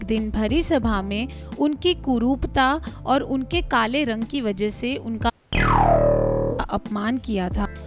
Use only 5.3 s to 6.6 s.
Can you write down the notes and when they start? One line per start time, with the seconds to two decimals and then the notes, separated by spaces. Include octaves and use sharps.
5.53 D#1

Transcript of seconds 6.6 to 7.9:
अपमान किया था।